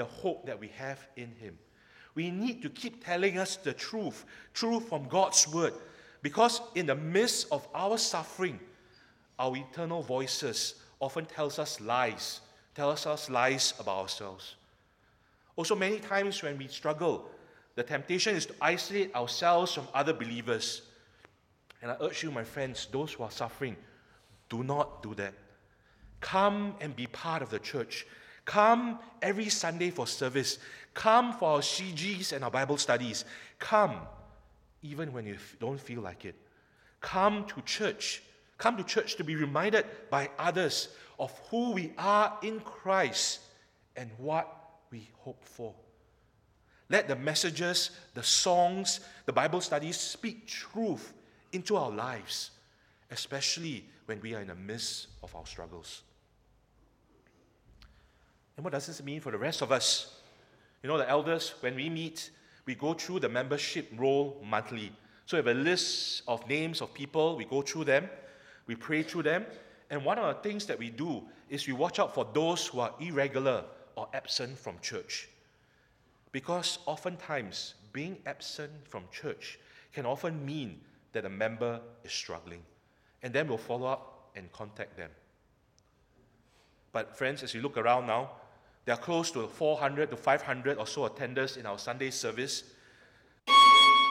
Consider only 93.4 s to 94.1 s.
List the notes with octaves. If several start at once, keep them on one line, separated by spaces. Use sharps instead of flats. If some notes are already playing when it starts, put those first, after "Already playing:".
C#6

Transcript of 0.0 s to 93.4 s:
hope that we have in Him. We need to keep telling us the truth, truth from God's Word, because in the midst of our suffering, our eternal voices often tells us lies, tells us lies about ourselves. Also, many times when we struggle, the temptation is to isolate ourselves from other believers. And I urge you, my friends, those who are suffering, do not do that. Come and be part of the church. Come every Sunday for service. Come for our CGs and our Bible studies. Come even when you don't feel like it. Come to church. Come to church to be reminded by others of who we are in Christ and what we hope for. Let the messages, the songs, the Bible studies speak truth into our lives, especially when we are in the midst of our struggles. And what does this mean for the rest of us? You know, the elders, when we meet, we go through the membership roll monthly. So we have a list of names of people, we go through them, we pray through them, and one of the things that we do is we watch out for those who are irregular or absent from church. Because oftentimes, being absent from church can often mean that a member is struggling. And then we'll follow up and contact them. But, friends, as you look around now, there are close to 400 to 500 or so attenders in our Sunday service.